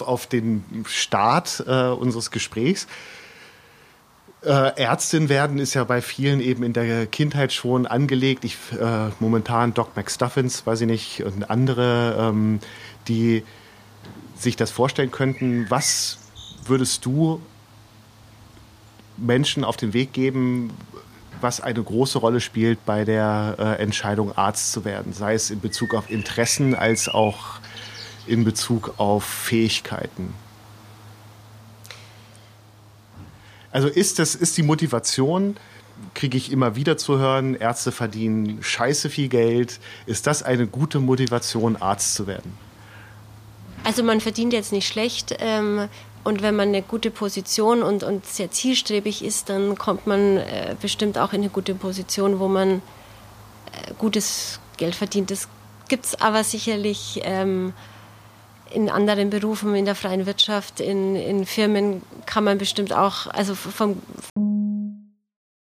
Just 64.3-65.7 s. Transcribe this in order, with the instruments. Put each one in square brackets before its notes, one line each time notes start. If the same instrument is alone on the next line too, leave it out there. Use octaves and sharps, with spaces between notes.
[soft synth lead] G#3